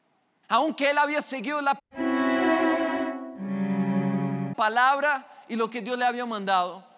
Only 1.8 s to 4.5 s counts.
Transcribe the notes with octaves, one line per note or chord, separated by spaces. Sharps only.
C4 C#4 E4 F#4
C#3 F#3 G3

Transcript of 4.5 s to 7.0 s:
palabra y lo que Dios le había mandado,